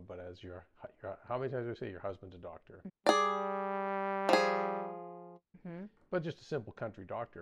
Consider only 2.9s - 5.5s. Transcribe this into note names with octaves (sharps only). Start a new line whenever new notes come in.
G3 G#4 D5
F3 G#4